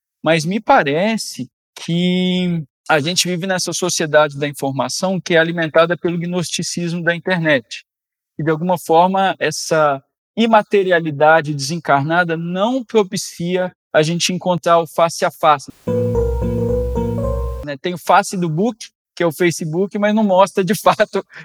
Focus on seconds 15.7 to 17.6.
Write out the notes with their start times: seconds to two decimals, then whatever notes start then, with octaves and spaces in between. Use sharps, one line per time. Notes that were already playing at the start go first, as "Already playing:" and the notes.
15.87 A2 F3 A#3 B4
16.14 B1 A#4
16.42 A2 F3 A#3 B4
16.58 A#4
16.69 B1 B4
16.95 A2 F3 A#3 A#4
17.18 C#5
17.23 B1 C5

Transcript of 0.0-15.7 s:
mas me parece que a gente vive nessa sociedade da informação que é alimentada pelo gnosticismo da internet. E, de alguma forma, essa imaterialidade desencarnada não propicia a gente encontrar o face a face.